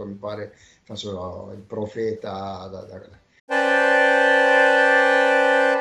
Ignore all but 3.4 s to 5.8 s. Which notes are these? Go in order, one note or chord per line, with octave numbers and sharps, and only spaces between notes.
C#4 B4 C5 D5 G5 A5